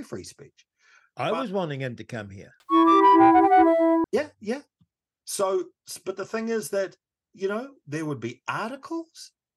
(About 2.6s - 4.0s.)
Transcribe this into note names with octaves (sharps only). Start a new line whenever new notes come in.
E4 C#6
D6
G4
B5
E4
G5
G4 F#5
G5
F#5
E4
E5
E4